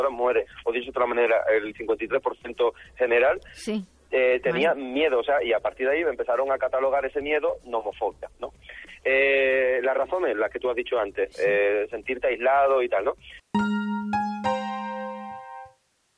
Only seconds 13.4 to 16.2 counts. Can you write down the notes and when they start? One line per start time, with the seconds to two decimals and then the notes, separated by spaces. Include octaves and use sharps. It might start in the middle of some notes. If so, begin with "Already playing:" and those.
13.55 G#3 A#5 F6
14.13 G#5
14.44 C5 G5 A#5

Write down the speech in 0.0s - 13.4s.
las mujeres, o dicho de otra manera, el 53% general, sí eh, tenía miedo, o sea, y a partir de ahí empezaron a catalogar ese miedo nomofobia, ¿no? Eh, las razones, las que tú has dicho antes, eh, sentirte aislado y tal, ¿no?